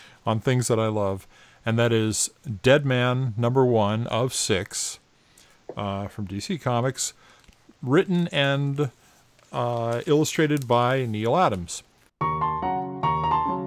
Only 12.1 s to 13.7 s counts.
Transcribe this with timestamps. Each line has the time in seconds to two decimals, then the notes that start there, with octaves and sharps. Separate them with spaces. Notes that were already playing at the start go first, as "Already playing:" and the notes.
12.21 D#2 A#5 C#6
12.41 A5 C6
12.62 C#3 F#3 F#5 A#5
13.03 D#2 A#5 C#6
13.24 A#5
13.31 A5 C6
13.45 C#3 F#3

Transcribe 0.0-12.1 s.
on things that I love, and that is Dead Man number one of six uh, from DC Comics, written and uh, illustrated by Neal Adams.